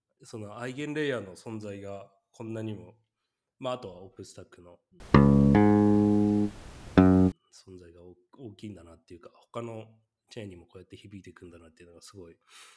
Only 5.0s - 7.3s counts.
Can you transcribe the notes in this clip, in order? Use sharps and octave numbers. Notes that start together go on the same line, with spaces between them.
C#2
G#2
F#2